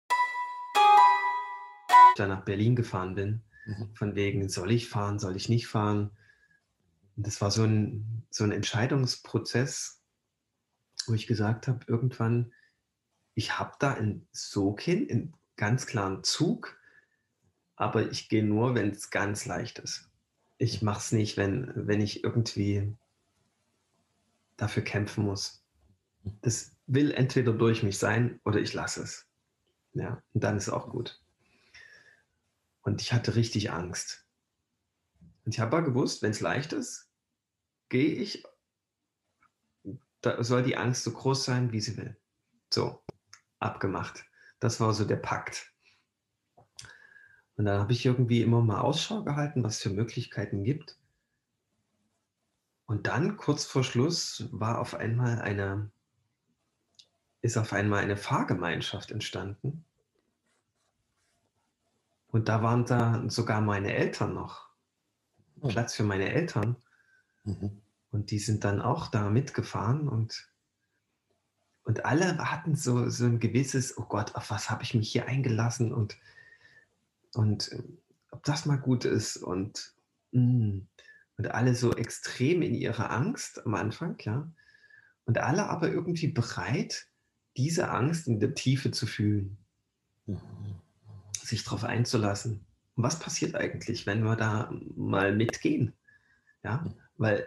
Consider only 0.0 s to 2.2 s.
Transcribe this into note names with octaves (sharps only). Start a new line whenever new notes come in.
B5
G4 G#4 G#5 D#6
B5
F#4 F#5 G5 B5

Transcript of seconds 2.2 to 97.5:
da nach Berlin gefahren bin. Mhm. Von wegen, soll ich fahren, soll ich nicht fahren? Und das war so ein, so ein Entscheidungsprozess, wo ich gesagt habe, irgendwann, ich habe da einen Sog hin, einen ganz klaren Zug, aber ich gehe nur, wenn es ganz leicht ist. Ich mache es nicht, wenn, wenn ich irgendwie dafür kämpfen muss. Das will entweder durch mich sein oder ich lasse es. Ja, und dann ist es auch gut. Und ich hatte richtig Angst. Und ich habe aber gewusst, wenn es leicht ist, gehe ich, da soll die Angst so groß sein, wie sie will. So, abgemacht. Das war so der Pakt. Und dann habe ich irgendwie immer mal Ausschau gehalten, was es für Möglichkeiten gibt. Und dann, kurz vor Schluss, war auf einmal eine, ist auf einmal eine Fahrgemeinschaft entstanden. Und da waren da sogar meine Eltern noch. Oh. Platz für meine Eltern. Mhm. Und die sind dann auch da mitgefahren und, und alle hatten so, so ein gewisses, oh Gott, auf was habe ich mich hier eingelassen und, und äh, ob das mal gut ist und, mm, und alle so extrem in ihrer Angst am Anfang, ja. Und alle aber irgendwie bereit, diese Angst in der Tiefe zu fühlen, mhm. sich darauf einzulassen. Und was passiert eigentlich, wenn wir da mal mitgehen? Ja, weil